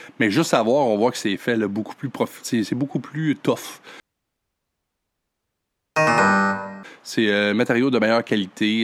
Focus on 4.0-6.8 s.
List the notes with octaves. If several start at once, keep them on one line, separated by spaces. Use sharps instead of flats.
D#3
A#2
G2